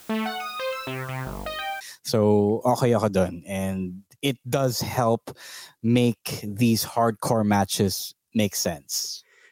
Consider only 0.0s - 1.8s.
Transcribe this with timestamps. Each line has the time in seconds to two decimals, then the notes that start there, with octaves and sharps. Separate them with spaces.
0.09 A3
0.26 F#5
0.40 D#6
0.59 C5
0.73 E6
0.87 C3
1.09 C3
1.26 G1
1.46 D#5
1.59 G5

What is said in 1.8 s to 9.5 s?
So okay ako dun. And it does help make these hardcore matches make sense.